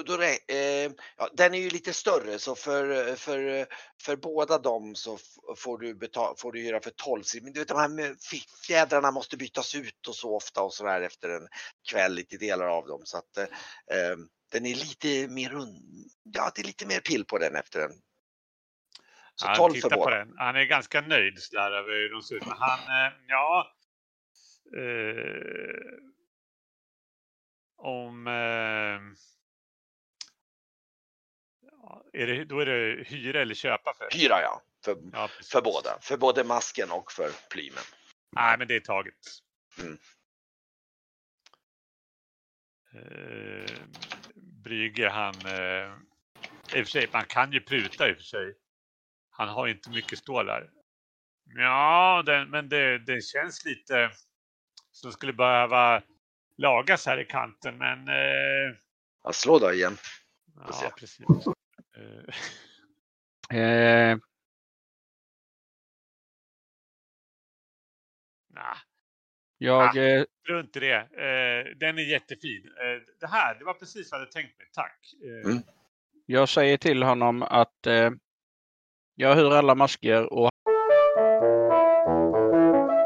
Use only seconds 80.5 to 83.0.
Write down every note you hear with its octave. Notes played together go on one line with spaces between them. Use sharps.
A4
D5
A3
A#2
E4
E2
A2
E3
C#4
E5